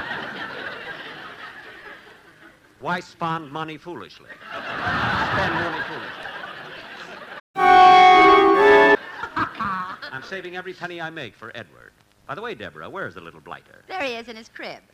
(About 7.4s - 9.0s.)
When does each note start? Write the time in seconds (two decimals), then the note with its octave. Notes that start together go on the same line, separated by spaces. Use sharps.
7.58 F#4 G#4 F#5 G5 C#6
8.12 E4 G4
8.56 D4 E4 G#4 C#5 A5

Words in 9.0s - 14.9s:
I'm saving every penny I make for Edward. By the way, Deborah, where's the little blighter? There he is in his crib.